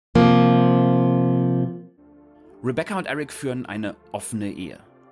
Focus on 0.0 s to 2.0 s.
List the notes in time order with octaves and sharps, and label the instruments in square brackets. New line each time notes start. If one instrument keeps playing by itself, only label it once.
[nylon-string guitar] C3 F3 A#3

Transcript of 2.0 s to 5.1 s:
Rebecca und Eric führen eine offene Ehe.